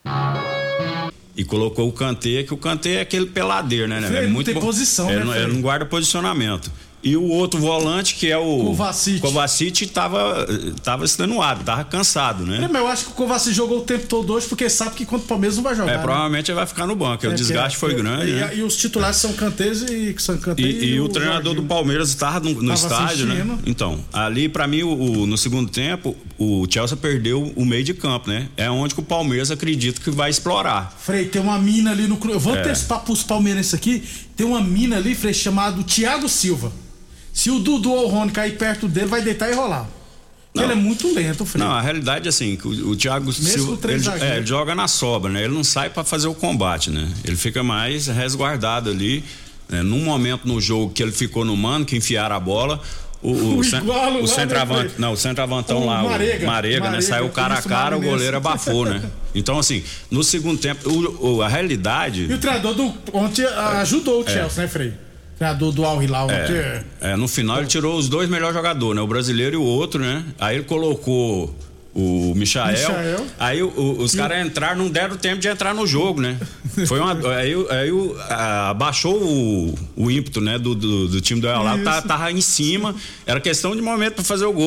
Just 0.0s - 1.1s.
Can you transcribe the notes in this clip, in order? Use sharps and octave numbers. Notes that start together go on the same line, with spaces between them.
C#2
C#5
E3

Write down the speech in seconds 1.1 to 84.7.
E colocou o Kanté, que o Kanté é aquele peladeiro, né? né? Frei, É não tem bom. posição, ele né, não, ele não guarda posicionamento. E o outro volante, que é o Kovacic. Kovacic, tava, tava extenuado, tava cansado, né? É, mas eu acho que o Kovacic jogou o tempo todo hoje porque sabe que contra o Palmeiras não vai jogar. É, né? provavelmente ele vai ficar no banco, É, o desgaste que- foi grande, e, né? e os titulares são Cantês e são Kanté E, e o treinador do Palmeiras estava no, no Tava estádio, né? assistindo. Então, ali para mim, o, o- no segundo tempo, o Chelsea perdeu o meio de campo, né? É onde que o Palmeiras acredita que vai explorar. Frei, tem uma mina ali no. Eu vou É. antecipar pros palmeirenses aqui. Tem uma mina ali, Frei, chamado Thiago Silva. Se o Dudu ou o Rony cair perto dele, vai deitar e rolar. Não. Ele é muito lento, Frei. Não, a realidade é assim, que o, o Thiago com Silva, ele, é, ele joga na sobra, né? Ele não sai para fazer o combate, né? Ele fica mais resguardado ali. Né? Num momento no jogo que ele ficou no mano, que enfiaram a bola, o, o, O o centroavante, né, foi? não, o centroavantão lá, Marega. o Marega, né? Marega, Saiu cara a cara, o goleiro abafou, né? Então, assim, no segundo tempo, o- a realidade. E o treinador do ontem ah, ajudou o É. Chelsea, né, Frei? Treinador do Al Hilal ontem. É, é, no final ele tirou os dois melhores jogadores, né? O brasileiro e o outro, né? Aí ele colocou o Michael. Michael. Aí o- os caras entraram, não deram tempo de entrar no jogo, né? Foi uma. Aí, aí abaixou o, o ímpeto, né? Do, do, do time do Isso. tá, tava em cima. Era questão de momento pra fazer o gol.